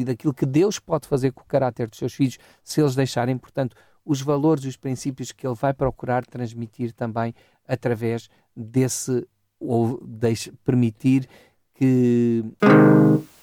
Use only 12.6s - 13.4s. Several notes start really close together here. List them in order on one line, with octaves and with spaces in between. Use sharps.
G#3 C3 D#3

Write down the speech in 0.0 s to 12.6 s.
daquilo que Deus pode fazer com o caráter dos seus filhos, se eles deixarem, portanto, os valores e os princípios que ele vai procurar transmitir também através desse ou deixe, permitir que